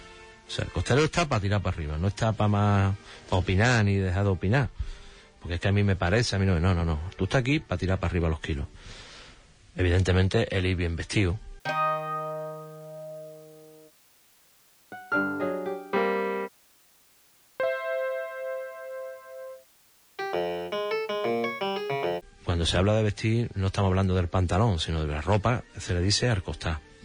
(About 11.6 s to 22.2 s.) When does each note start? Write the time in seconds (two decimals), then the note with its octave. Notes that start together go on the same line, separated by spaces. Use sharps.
11.65 D#3 D#5
14.92 F#5
15.12 G2 D3 A4 F6
15.40 F#3 G#4 D#5
15.66 G4
15.93 G3 A#3 C4
17.60 C5 E5
20.19 G4
20.33 F2
20.72 G#3
20.91 A4
21.09 G#3
21.24 A#2
21.44 C#5
21.61 G3
21.76 G#4
21.90 C#3
22.03 F2